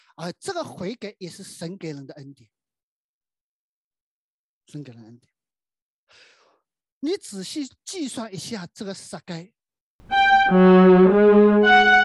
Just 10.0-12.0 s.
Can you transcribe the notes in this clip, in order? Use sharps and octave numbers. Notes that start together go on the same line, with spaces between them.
G5
F#3
G#3
F#5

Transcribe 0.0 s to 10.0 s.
而这个悔改也是神给人的恩典。神给人恩典。你仔细计算一下这个撒该，